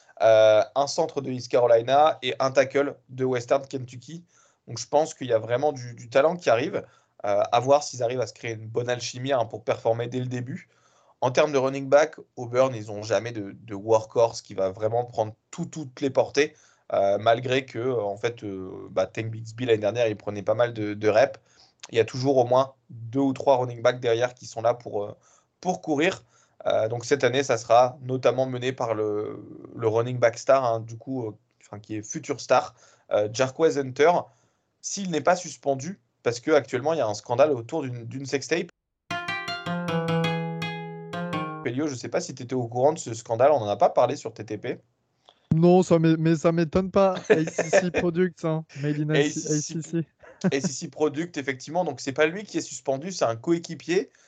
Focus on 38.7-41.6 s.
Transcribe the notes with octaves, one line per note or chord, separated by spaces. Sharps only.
F4
G4
F5
F3
E3
E3
G#4
G#4
F3
D#3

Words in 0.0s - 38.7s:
Euh, un centre de East Carolina et un tackle de Western Kentucky. Donc je pense qu'il y a vraiment du, talent qui arrive. Euh, à voir s'ils arrivent à se créer une bonne alchimie hein, pour performer dès le début. En termes de running back, Auburn, ils n'ont jamais de, de, workhorse qui va vraiment prendre toutes les portées. Euh, malgré que en fait bah, Tank Bixby l'année dernière il prenait pas mal de, reps. Il y a toujours au moins deux ou trois running backs derrière qui sont là pour, pour courir. donc cette année, ça sera notamment mené par le, le running back star, hein, du coup, enfin, qui est futur star, Jarquez Hunter. S'il n'est pas suspendu, parce qu'actuellement il y a un scandale autour d'une sextape.